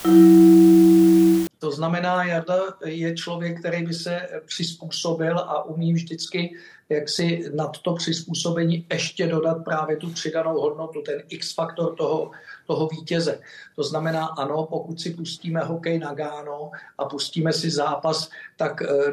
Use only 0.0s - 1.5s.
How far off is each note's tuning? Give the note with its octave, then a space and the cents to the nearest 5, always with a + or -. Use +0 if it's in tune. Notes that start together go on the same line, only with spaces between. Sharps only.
F#3 -5 E4 +0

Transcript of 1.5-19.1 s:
To znamená, Jarda je člověk, který by se přizpůsobil a umí vždycky jak si nad to přizpůsobení ještě dodat právě tu přidanou hodnotu, ten X-faktor toho, toho vítěze. To znamená, ano, pokud si pustíme hokej na gáno a pustíme si zápas, tak eh,